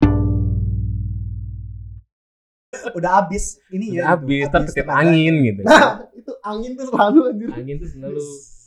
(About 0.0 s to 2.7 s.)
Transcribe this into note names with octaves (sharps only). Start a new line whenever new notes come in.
A#1 G2 D4